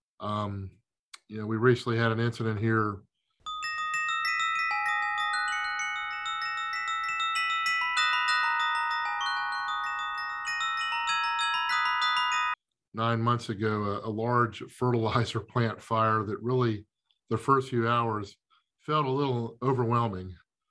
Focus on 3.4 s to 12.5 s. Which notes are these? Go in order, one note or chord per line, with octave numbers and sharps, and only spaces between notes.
D#6
A#6 E7
D#6
A#6 E7
E6
B6 D#7
E6
B6 D#7
G#5
D#6 A#6
G#5
D#6 A#6
F#6
C#7 F#7
F#6
C#7 F#7
E6
A#6 E7
E6
A#6 E7
E6
B6 E7
E6
B6 E7
E6
B6 D#7 F#7
E6
B6 D#7 F#7
B5
D#6 F#6 A#6 E7
B5
D#6 F#6 A#6 E7
A#5
D#6 A#6
A#5
D#6 A#6
G#5
C#6
F#6
G#5
C#6 F#6
D#6
A#6 E7
D#6
A#6 E7
E6
A#6 D#7 F#7
E6
A#6 D#7 F#7
A#5
E6 G#6 D#7 F#7
A#5
E6 G#6 D#7 F#7
B5
D#6 F#6 B6
B5
D#6 F#6 B6
B5
D#6 A#6 D#7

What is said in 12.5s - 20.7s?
nine months ago, a, a large fertilizer plant fire that really, the first few hours, felt a little overwhelming.